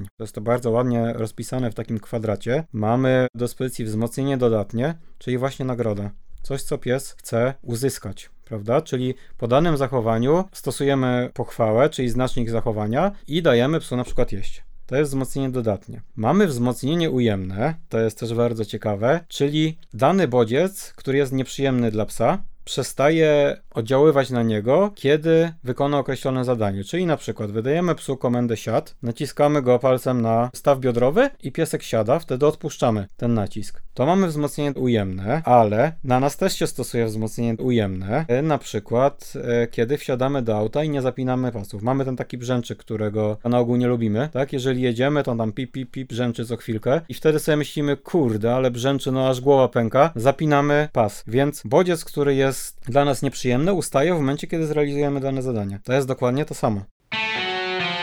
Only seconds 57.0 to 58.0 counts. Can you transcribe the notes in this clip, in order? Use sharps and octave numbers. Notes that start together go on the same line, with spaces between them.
A3
F#3
F3